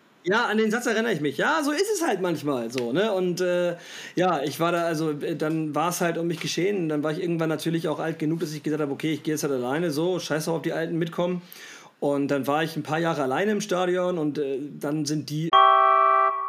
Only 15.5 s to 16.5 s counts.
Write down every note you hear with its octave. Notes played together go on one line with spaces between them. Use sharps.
G4 E5 G5 C#6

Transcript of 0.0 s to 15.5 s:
Ja, an den Satz erinnere ich mich. Ja, so ist es halt manchmal so, ne? Und äh, ja, ich war da, also äh, dann war es halt um mich geschehen. Dann war ich irgendwann natürlich auch alt genug, dass ich gesagt habe, okay, ich gehe jetzt halt alleine so, scheiß auf, ob die Alten mitkommen. Und dann war ich ein paar Jahre alleine im Stadion und äh, dann sind die